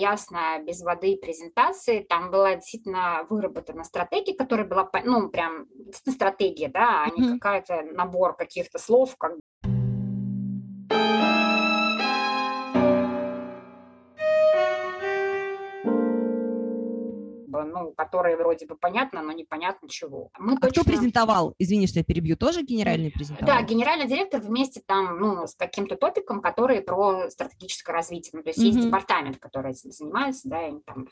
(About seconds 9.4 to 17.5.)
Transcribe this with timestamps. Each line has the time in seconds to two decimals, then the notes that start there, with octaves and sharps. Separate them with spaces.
9.64 B2 G3
10.91 A3 G#4 A4 G5 G#5
11.20 G3 D#4 F4 E6
11.99 C4 G4 G#5
12.74 F#2 B2 G4 A#4 D5
14.19 D#5
14.56 F#4
15.01 G4
15.84 G#3 A#3 D4 A4 A#4 C5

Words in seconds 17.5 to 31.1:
бы, ну, которые вроде бы понятно, но непонятно чего. Мы а точно... кто презентовал? Извини, что я перебью, тоже генеральный презентовал? Да, генеральный директор вместе там, ну, с каким-то топиком, который про стратегическое развитие, ну, то есть mm-hmm. есть департамент, который этим занимается, да, и они там